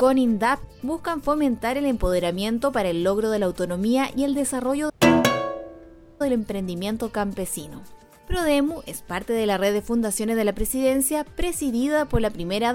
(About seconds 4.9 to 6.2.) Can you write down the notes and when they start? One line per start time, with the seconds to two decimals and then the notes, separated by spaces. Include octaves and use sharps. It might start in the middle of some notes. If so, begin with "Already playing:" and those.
5.02 E2 E4
5.25 C#5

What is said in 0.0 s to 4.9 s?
con INDAP buscan fomentar el empoderamiento para el logro de la autonomía y el desarrollo